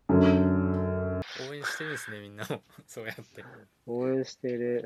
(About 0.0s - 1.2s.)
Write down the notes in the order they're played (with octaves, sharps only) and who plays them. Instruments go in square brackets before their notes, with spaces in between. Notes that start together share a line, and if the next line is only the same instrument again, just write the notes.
[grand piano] F#2 D3 F#3